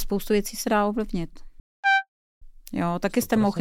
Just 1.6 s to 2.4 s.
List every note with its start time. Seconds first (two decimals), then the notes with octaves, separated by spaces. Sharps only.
1.84 G5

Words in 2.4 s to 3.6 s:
Jo, taky jste mohl